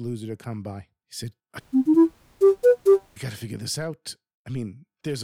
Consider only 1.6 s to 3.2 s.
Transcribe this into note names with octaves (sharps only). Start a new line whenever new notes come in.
C4
D#4
E4
G4
B4
G4